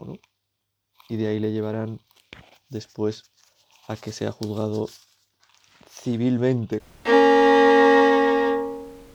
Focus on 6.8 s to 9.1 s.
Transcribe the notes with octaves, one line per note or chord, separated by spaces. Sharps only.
A#3 C#4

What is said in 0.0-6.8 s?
¿no? y de ahí le llevarán después a que sea juzgado civilmente,